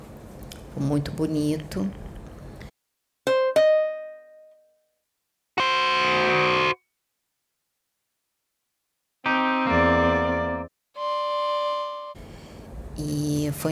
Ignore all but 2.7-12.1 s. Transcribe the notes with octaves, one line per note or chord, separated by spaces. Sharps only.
C5
D#5
F#4 C5
C4 D#4 G4
E2 A#3 D5
D5 C6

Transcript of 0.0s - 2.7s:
muito bonito